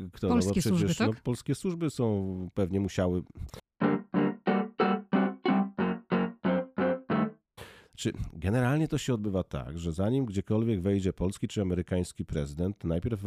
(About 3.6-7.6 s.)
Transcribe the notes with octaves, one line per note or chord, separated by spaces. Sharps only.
F#2 D3 G3 A#3
F#2 D3 G3 A#3
G3 A#3 F#4 A4
G3 A#3 F#4 A4
G3 C4 F#4
G3 C4 F#4
F#2 F#3 A#3
F#2 F#3 A#3
F#2 F#3 C4
F#2 F#3 C4
G2 D#3 A3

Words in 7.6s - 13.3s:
czy generalnie to się odbywa tak, że zanim gdziekolwiek wejdzie polski czy amerykański prezydent, najpierw